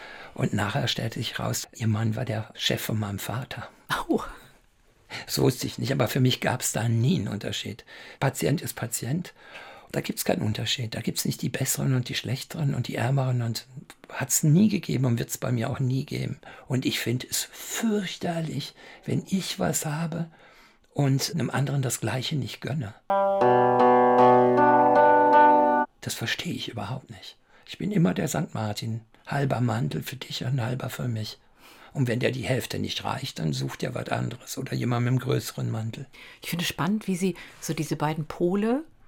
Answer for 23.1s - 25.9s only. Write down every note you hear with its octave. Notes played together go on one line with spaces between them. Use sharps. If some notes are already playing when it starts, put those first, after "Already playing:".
Already playing: G3
B2
B2
B2
D4
D4
D4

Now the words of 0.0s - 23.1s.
Und nachher stellte sich raus, ihr Mann war der Chef von meinem Vater. Au. Das wusste ich nicht, aber für mich gab es da nie einen Unterschied. Patient ist Patient da gibt es keinen Unterschied. Da gibt es nicht die besseren und die schlechteren und die ärmeren und hat es nie gegeben und wird es bei mir auch nie geben. Und ich finde es fürchterlich, wenn ich was habe und einem anderen das Gleiche nicht gönne.